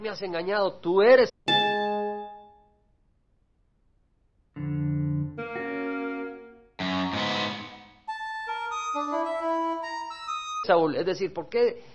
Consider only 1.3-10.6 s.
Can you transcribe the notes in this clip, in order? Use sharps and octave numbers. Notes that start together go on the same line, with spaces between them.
G#3 G#5 A5
F2 D3
A#3
C#4 F#4
F#2
G#2 B3
A5
A#4
D#6
D4
E4
E5
E4
A#5
E6
D#6